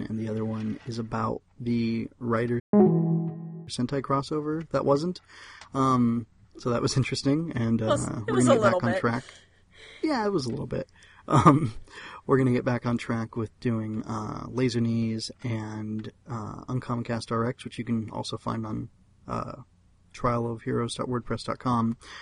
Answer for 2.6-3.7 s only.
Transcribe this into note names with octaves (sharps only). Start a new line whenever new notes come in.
G#3
F#4
E3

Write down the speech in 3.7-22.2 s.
Sentai crossover that wasn't. Um, so that was interesting, and uh, was- it we're gonna get back on bit. track. Yeah, it was a little bit. Um, we're gonna get back on track with doing uh, Laser Knees and uh, Uncommon Cast RX, which you can also find on uh, trialofheroes.wordpress.com,